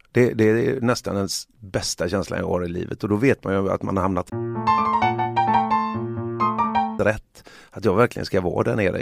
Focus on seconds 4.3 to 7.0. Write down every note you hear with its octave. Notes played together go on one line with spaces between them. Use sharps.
A#2
A3
A5 C6
A3 D6
C6
A#5
A#2 F#5 A5
F#5 A5
A#2
G5 A#5
A3 A5
G5 A#5
A3 A5 C6
A#2
A#2
A3 C6 D#6
A#5 D6
A3
G5 A#5